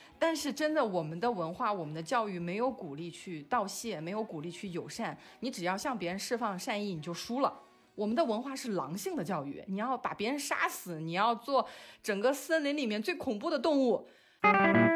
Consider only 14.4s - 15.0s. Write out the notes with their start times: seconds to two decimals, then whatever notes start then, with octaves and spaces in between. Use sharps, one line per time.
14.44 G3 G#4
14.54 G4
14.59 G3 E4
14.74 A#2 E4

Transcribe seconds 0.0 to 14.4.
但是真的，我们的文化、我们的教育没有鼓励去道谢，没有鼓励去友善。你只要向别人释放善意，你就输了。我们的文化是狼性的教育，你要把别人杀死，你要做整个森林里面最恐怖的动物。